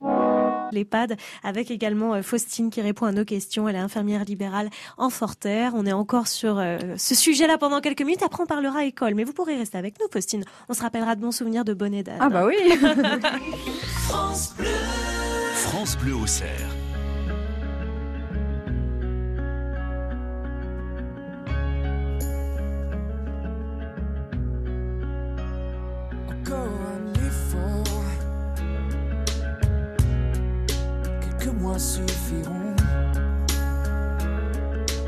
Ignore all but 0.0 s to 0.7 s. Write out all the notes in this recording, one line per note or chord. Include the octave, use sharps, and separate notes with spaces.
D#3 G#3 B3 C#4
F#4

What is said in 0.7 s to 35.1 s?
l'EHPAD, avec également euh, Faustine qui répond à nos questions. Elle est infirmière libérale en Forterre. On est encore sur euh, ce sujet-là pendant quelques minutes. Après, on parlera école. Mais vous pourrez rester avec nous, Faustine. On se rappellera de bons souvenirs de Bonnet d'âne. Ah bah oui. France Bleu. France Bleu au cerf. Suffiront.